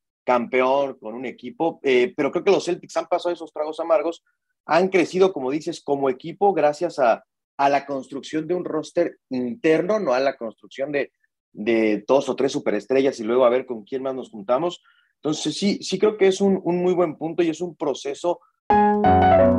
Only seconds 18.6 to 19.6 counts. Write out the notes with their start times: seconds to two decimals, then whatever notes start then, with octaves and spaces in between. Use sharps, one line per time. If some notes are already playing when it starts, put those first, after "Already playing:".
18.70 G#3 G#5
19.04 F#2 F#5
19.22 F#5
19.31 E5
19.39 B3 C#5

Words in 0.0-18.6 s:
campeón con un equipo, eh, pero creo que los Celtics han pasado esos tragos amargos, han crecido, como dices, como equipo gracias a, a la construcción de un roster interno, no a la construcción de, de dos o tres superestrellas y luego a ver con quién más nos juntamos. Entonces, sí, sí creo que es un, muy buen punto y es un proceso